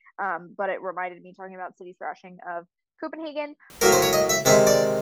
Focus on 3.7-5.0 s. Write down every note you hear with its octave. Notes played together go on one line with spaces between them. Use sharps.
A2 F#3 A#3 A#4
C5
C#5
D#5
E5
C3 D#3 G#3 E5
D5